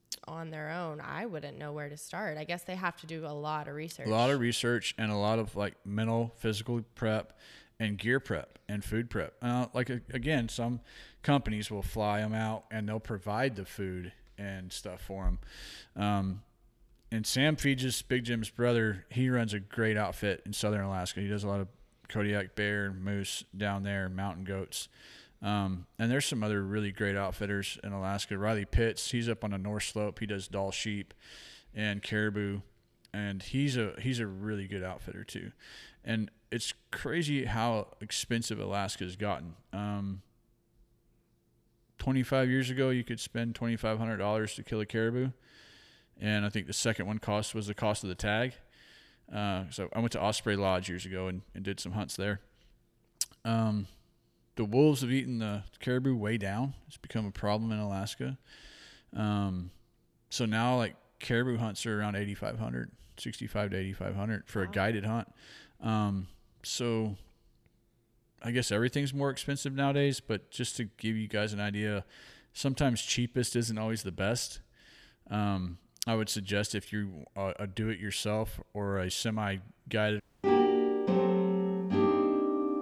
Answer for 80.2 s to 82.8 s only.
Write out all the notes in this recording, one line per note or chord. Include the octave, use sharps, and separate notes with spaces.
A#3 D4 F#4 G4
F#3 A3 C4 G4 C5
A#3 C4 D4 D#4 G4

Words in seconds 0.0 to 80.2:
on their own, I wouldn't know where to start. I guess they have to do a lot of research. A lot of research and a lot of like mental, physical prep, and gear prep and food prep. Uh, like again, some companies will fly them out and they'll provide the food and stuff for them. Um, and Sam Feges, Big Jim's brother, he runs a great outfit in Southern Alaska. He does a lot of Kodiak bear, moose down there, mountain goats. Um, and there's some other really great outfitters in Alaska. Riley Pitts, he's up on the North Slope. He does Dall sheep and caribou, and he's a he's a really good outfitter too. And it's crazy how expensive Alaska has gotten. Um, 25 years ago, you could spend $2,500 to kill a caribou, and I think the second one cost was the cost of the tag. Uh, so I went to Osprey Lodge years ago and, and did some hunts there. Um, the wolves have eaten the caribou way down. It's become a problem in Alaska. Um, so now like caribou hunts are around 8500 65 to 8500 for a guided hunt um, so i guess everything's more expensive nowadays but just to give you guys an idea sometimes cheapest isn't always the best um, i would suggest if you uh, a do it yourself or a semi guided